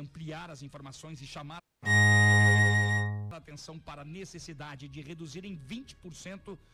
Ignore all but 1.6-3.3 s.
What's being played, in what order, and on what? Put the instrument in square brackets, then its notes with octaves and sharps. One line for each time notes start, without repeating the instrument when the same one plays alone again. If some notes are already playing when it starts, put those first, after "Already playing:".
[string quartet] G#2 A#6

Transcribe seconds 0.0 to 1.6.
ampliar as informações e chamar